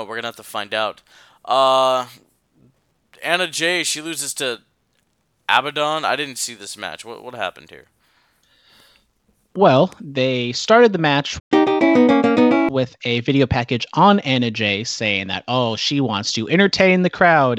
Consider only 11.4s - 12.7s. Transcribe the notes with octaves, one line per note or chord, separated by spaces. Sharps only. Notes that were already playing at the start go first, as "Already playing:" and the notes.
D#4 G4
D#4 G4
C#4 E4
B3 D#4
A#3 C#4
A#3 C#4
B3 D#4
C#4 E4